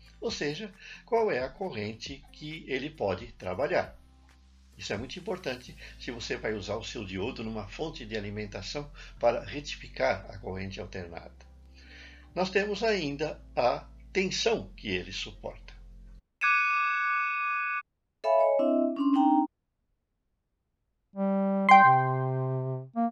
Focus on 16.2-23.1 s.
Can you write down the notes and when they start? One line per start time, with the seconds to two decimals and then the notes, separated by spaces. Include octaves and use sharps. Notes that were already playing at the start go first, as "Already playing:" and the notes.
16.41 D6 F#6 G#6 C#7 D#7 E7
18.24 A4 C#5 E5 F5 G#5 B5
18.38 C#5 D#5 G#5
18.59 C4 D4 E4 D#5 E5
18.96 C#4 D4 C6
19.13 C4 D4 D#4 G5 A#5
21.16 G3
21.69 G3 G5 C6
21.84 C3
22.96 A#3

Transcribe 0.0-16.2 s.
Ou seja, qual é a corrente que ele pode trabalhar? Isso é muito importante se você vai usar o seu diodo numa fonte de alimentação para retificar a corrente alternada. Nós temos ainda a tensão que ele suporta,